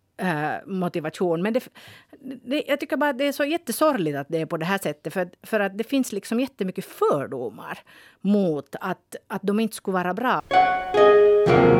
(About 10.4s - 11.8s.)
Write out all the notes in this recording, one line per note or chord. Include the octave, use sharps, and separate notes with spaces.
C#5 F#5
G#4 D#5
D#2 C3 F3 F#3 A#3 A#4